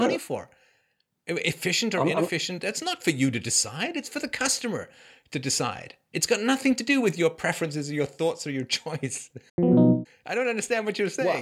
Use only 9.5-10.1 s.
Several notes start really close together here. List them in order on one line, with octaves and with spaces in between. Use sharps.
F3 B3 F#3 B2 D#4